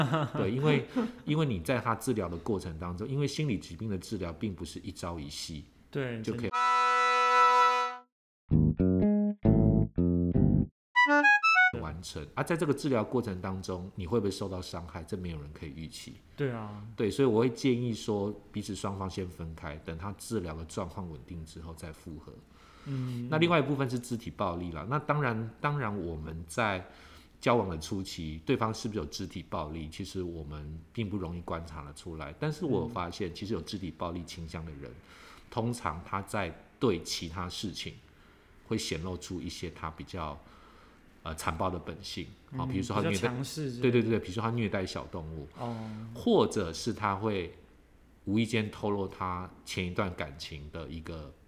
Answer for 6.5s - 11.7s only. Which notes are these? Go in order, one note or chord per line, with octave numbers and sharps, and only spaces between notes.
B3 B4 E6
G#1 D#2
F#2
G#3
G#1 F#2 A2
F2
G1 D#2 C3
B5
D4
G#5
E6
F#5